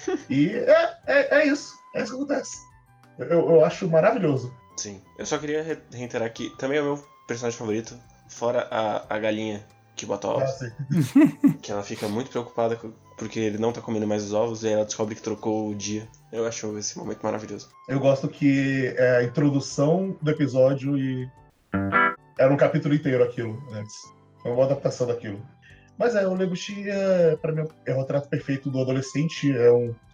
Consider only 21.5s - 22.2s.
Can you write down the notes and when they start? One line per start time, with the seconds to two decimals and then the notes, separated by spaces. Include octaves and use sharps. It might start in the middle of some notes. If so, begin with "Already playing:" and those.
21.74 G2
21.92 E3 G3 B3 E4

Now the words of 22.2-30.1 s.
era um capítulo inteiro aquilo antes. Foi uma boa adaptação daquilo. Mas é, o Legoshi, é, pra mim, é o retrato perfeito do adolescente, é um